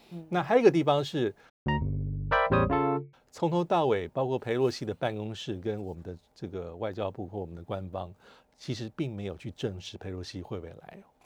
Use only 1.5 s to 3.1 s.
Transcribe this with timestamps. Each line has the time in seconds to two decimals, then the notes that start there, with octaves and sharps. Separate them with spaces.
1.66 D2 A#5
1.81 G1
2.31 A#4 C5 D5 E5 G5 B5
2.50 A1 E2 G3 C5 C#5 D#6
2.69 C#3 F4 A4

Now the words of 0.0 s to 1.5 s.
那还有一个地方是